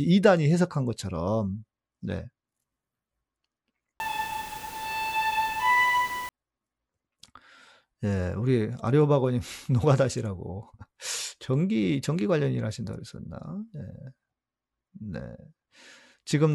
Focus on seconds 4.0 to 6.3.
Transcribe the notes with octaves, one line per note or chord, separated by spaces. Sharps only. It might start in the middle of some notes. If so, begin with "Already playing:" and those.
Already playing: A5
A5
B5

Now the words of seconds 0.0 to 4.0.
이단이 해석한 것처럼. 네.